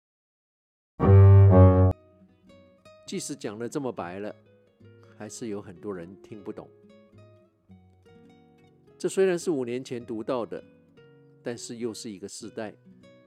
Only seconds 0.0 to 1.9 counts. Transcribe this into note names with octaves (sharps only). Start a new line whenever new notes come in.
G2
F#2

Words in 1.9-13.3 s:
即使讲得这么白了，还是有很多人听不懂。这虽然是五年前读到的，但是又是一个世代。